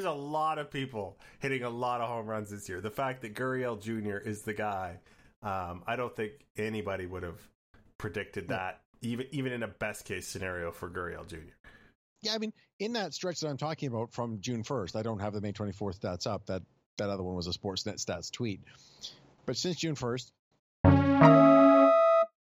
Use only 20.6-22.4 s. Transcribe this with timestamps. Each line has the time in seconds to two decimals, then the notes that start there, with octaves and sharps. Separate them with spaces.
20.84 F#2 D3 C#4
21.21 D#3 A#3 E5 A#5 D#6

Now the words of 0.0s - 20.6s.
a lot of people hitting a lot of home runs this year. The fact that Gurriel Jr. is the guy, um, I don't think anybody would have predicted that, even even in a best case scenario for Gurriel Jr. Yeah, I mean, in that stretch that I'm talking about from June 1st, I don't have the May 24th stats up. That that other one was a Sportsnet stats tweet. But since June 1st,